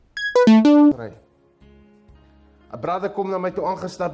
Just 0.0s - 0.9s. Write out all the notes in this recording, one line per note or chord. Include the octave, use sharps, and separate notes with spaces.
G#6
B4
A3
D4